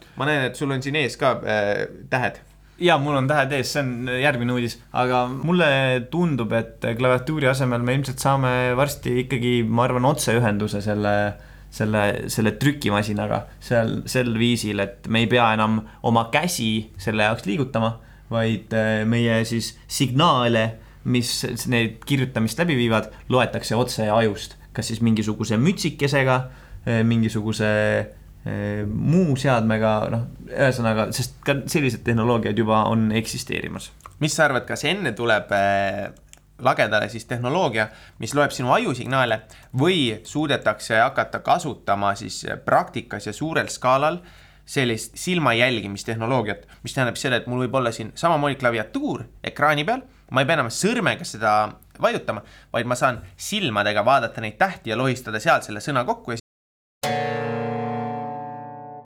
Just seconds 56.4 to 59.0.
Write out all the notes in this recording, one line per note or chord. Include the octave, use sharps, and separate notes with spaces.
A#2 D3 C#4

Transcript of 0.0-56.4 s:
ma näen, et sul on siin ees ka äh, tähed ja mul on tähed ees, see on järgmine uudis, aga mulle tundub, et klaviatuuri asemel me ilmselt saame varsti ikkagi, ma arvan, otseühenduse selle selle, selle trükimasinaga seal sel viisil, et me ei pea enam oma käsi selle jaoks liigutama, vaid äh, meie siis signaale, mis neid kirjutamist läbi viivad, loetakse otse ajust, kas siis mingisuguse mütsikesega eh, mingisuguse muu seadmega, noh, ühesõnaga, sest ka sellised tehnoloogiad juba on eksisteerimas. mis sa arvad, kas enne tuleb äh, lagedale siis tehnoloogia, mis loeb sinu ajusignaale või suudetakse hakata kasutama siis praktikas ja suurel skaalal sellist silma jälgimistehnoloogiat, mis tähendab seda, et mul võib olla siin samamoodi klaviatuur ekraani peal, ma ei pea enam sõrmega seda vajutama, vaid ma saan silmadega vaadata neid tähti ja lohistada sealt selle sõna kokku ja